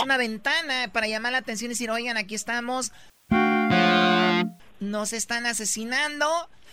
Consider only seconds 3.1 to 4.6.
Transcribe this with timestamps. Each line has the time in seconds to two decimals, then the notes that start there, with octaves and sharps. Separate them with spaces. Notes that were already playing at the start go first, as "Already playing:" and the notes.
3.31 A3 D4 F#4 F5 G5
3.71 F3 G#3 C#5 F5 F#5